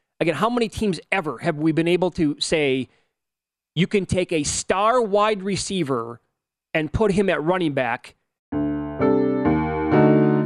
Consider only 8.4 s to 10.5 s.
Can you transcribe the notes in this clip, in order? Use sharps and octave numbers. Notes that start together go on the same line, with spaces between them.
D2
C3 G3 D4 A4
D#2
D3 A3 D#4 F#4